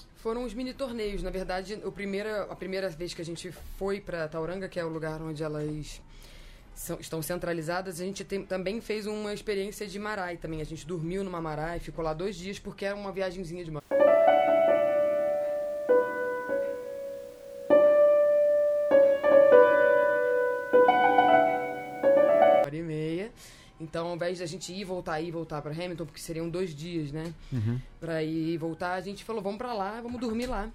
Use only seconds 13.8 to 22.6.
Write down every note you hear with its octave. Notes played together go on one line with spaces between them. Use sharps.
C#5
D5
E5
F#5
E5
D5
B4
C#5
D5
C#5
D5
C#5
B4
B4
F#5
G5
F#5
E5
F#5
C#5
D5
E5
F#5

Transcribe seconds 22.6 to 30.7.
hora e meia. Então, ao invés da gente ir, voltar, ir, voltar para Hamilton, porque seriam dois dias, né? Uhum. Pra ir e voltar, a gente falou, vamos pra lá, vamos dormir lá.